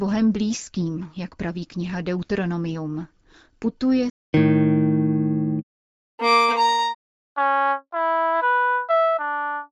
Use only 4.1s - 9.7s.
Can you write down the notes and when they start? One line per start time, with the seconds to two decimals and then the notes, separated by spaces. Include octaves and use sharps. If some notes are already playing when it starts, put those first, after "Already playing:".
4.34 A2 D#3
6.20 A#3 D6
6.57 A#5
7.37 C#4
7.93 E4
8.42 B4
8.89 E5
9.19 D4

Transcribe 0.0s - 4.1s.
Bohem blízkým, jak praví kniha Deuteronomium. Putuje